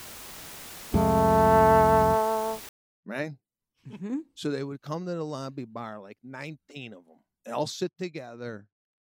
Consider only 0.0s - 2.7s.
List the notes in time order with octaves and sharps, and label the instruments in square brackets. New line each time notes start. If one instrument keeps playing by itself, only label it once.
[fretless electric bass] C2 F2 G#3 [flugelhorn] A3